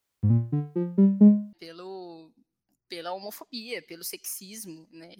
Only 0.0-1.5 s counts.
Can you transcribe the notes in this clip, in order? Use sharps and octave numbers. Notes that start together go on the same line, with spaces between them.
G#2
A#2
D3
F3
G3
G#3